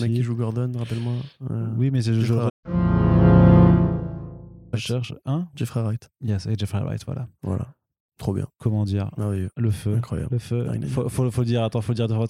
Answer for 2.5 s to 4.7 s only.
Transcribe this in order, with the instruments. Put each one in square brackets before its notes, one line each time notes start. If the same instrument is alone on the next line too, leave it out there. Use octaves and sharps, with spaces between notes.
[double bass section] A1 E2 C#3 E3 F3